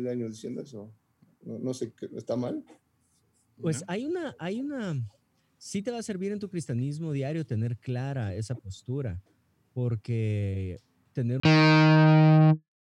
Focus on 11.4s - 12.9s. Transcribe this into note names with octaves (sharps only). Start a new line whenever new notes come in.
D#3